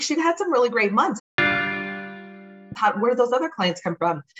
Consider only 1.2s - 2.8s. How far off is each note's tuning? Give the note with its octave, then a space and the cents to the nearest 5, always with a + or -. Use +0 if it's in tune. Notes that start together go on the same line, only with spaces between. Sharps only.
G3 -5 D4 +0 F4 +0